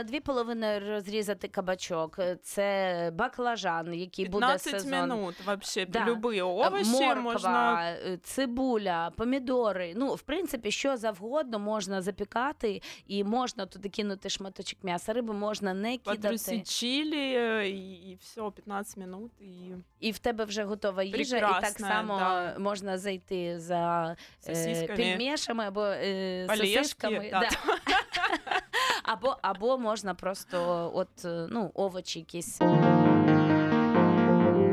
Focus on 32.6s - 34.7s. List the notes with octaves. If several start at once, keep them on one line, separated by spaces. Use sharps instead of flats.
F3 D#4
D#3
F3 A#3
G#2
D#3
D#4
A#3
G#2 F3
A#3
F3
G#2
F3
G3